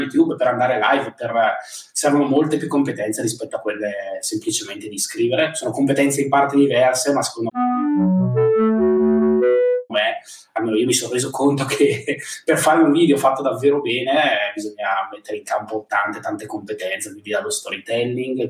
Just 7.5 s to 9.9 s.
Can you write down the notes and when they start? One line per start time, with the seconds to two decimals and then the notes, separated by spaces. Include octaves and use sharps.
7.55 B3
7.75 D4
7.96 F#3
8.16 B2
8.36 A4
8.57 A3
8.79 F#4
8.99 A3
9.19 F#4
9.41 B4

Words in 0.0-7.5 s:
YouTube, per andare live, per, servono molte più competenze rispetto a quelle semplicemente di scrivere. Sono competenze in parte diverse, ma secondo